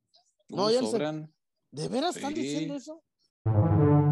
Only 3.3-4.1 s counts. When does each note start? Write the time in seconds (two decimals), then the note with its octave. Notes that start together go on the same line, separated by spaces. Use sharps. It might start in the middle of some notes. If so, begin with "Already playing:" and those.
3.46 A2
3.54 G#2
3.62 E3
3.70 G#2
3.79 D3